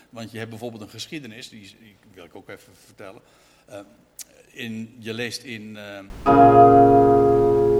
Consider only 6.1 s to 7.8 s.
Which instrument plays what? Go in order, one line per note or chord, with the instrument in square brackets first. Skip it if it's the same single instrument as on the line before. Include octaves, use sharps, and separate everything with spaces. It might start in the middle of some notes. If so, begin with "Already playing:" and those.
[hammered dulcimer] A#2 C#3 G#4